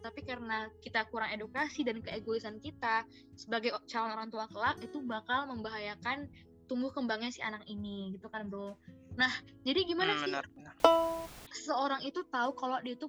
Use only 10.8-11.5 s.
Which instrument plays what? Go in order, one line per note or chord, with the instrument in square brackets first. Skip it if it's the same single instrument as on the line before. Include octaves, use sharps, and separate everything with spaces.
[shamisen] E4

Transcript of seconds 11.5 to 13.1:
seorang itu tahu kalau dia tuh